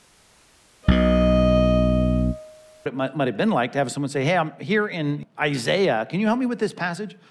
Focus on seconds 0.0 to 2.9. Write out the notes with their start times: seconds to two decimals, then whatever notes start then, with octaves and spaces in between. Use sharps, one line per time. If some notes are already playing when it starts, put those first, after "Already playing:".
0.88 B1 B2 D#5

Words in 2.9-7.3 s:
it might, might, have been like to have someone say, Hey, I'm here in Isaiah. Can you help me with this passage?